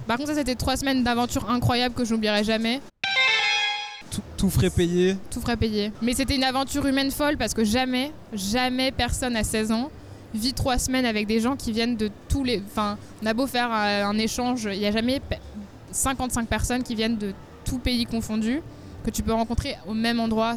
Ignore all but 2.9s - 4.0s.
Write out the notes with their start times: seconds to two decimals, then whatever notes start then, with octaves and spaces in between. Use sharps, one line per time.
3.04 G5
3.16 C5
3.28 A4
3.39 G#5